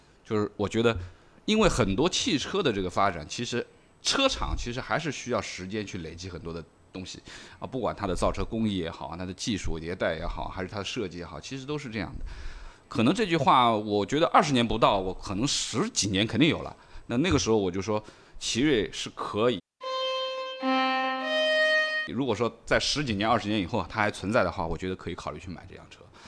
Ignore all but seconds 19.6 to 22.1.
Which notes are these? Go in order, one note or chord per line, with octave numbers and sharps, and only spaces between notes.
C5
C4
D#5